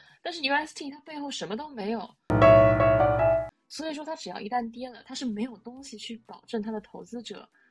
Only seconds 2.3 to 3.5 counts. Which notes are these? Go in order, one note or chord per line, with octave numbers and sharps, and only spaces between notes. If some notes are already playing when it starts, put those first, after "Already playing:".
Already playing: B1 A2 E3
C#5 E5
C#5 E5
D5 F#5
E5 G#5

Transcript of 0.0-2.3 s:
但是 UST 它背后什么都没有，